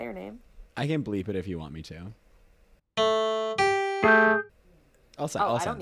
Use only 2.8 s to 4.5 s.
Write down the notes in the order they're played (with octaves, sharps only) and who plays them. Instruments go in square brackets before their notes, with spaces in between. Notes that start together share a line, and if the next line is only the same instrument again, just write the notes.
[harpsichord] A3
G4
[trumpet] A3 [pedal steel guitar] G#4 G6